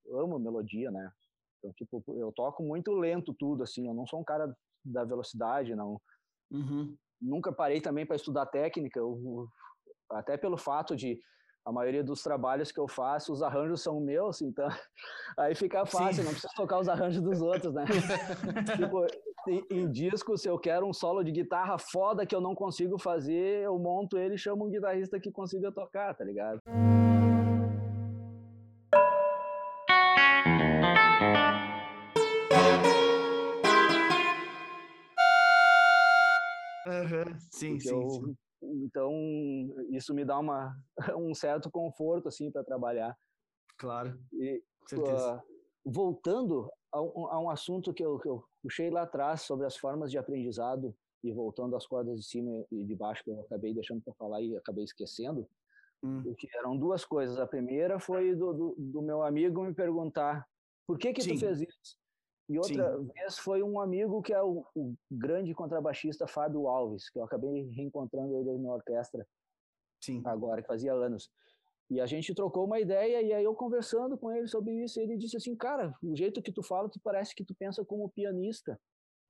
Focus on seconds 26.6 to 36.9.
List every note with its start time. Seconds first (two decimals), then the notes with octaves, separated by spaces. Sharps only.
26.70 G#2 A#3
28.93 D5 B5
29.89 F#4
30.17 C#4
30.46 E2
30.59 D#2
30.83 F3
30.96 A4
31.21 G#2
31.35 D4
32.16 A4
32.51 F2 B3 C#5
32.84 C#4 A#4
33.64 G#3 E4 G4
33.89 E4
34.10 F4
35.17 F5 F#5 F6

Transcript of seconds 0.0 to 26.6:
amo melodia, né? Então, tipo, eu toco muito lento tudo, assim. Eu não sou um cara da velocidade, não. Uhum. Nunca parei também para estudar técnica, eu- até pelo fato de a maioria dos trabalhos que eu faço, os arranjos são meus, então aí fica fácil, Sim. não preciso tocar os arranjos dos outros, né? tipo, em, em disco, se eu quero um solo de guitarra foda que eu não consigo fazer, eu monto ele e chamo um guitarrista que consiga tocar, tá ligado?